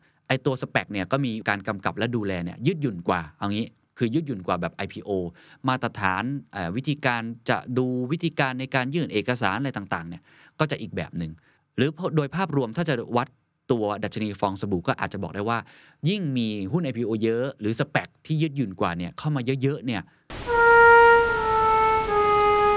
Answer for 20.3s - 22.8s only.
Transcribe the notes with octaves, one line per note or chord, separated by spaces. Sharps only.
A#4
A4
G#4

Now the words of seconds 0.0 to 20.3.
ไอตัว SPAC เนี่ยก็มีการกำกับและดูแลเนี่ยยืดหยุ่นกว่า เอางี้ คือยืดหยุ่นกว่าแบบ IPO มาตรฐานวิธีการจะดูวิธีการในการยื่นเอกสารอะไรต่างๆเนี่ยก็จะอีกแบบหนึ่งหรือโดยภาพรวมถ้าจะวัดตัวดัชนีฟองสบู่ก็อาจจะบอกได้ว่า ยิ่งมีหุ้น IPO เยอะหรือสเปกที่ยืดหยุ่นกว่าเนี่ยเข้ามาเยอะๆเนี่ย